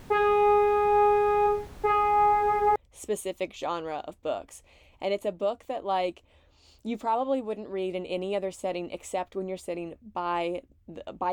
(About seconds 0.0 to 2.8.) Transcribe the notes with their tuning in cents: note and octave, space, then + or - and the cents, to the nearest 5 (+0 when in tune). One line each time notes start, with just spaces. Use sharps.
G#4 -5
G#4 +0